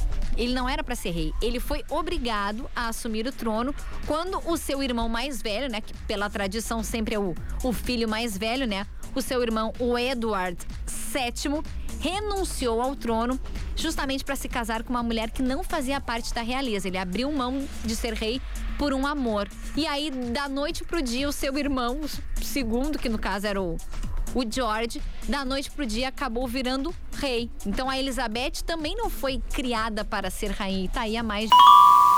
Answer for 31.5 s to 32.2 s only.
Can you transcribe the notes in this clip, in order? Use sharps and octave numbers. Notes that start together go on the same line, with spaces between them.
B5
C#6
D6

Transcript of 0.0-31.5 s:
Ele não era para ser rei. Ele foi obrigado a assumir o trono quando o seu irmão mais velho, né, que pela tradição sempre é o, o filho mais velho, né, o seu irmão, o Edward VII, renunciou ao trono justamente para se casar com uma mulher que não fazia parte da realeza. Ele abriu mão de ser rei por um amor. E aí, da noite pro dia, o seu irmão, o segundo, que no caso era o, o George, da noite pro dia acabou virando rei. Então a Elizabeth também não foi criada para ser rainha e tá aí há mais